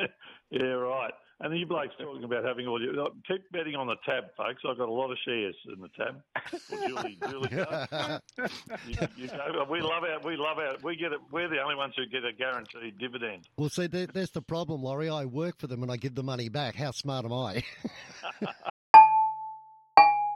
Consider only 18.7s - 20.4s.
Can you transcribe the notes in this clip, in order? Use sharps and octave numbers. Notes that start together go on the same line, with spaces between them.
A5
G#5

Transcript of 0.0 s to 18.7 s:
Yeah, right. And you blokes talking about having all your keep betting on the tab, folks. I've got a lot of shares in the tab. Julie, Julie, you, you go, we love our, we love our, we get it. We're the only ones who get a guaranteed dividend. Well, see, there, there's the problem, Laurie. I work for them and I give the money back. How smart am I?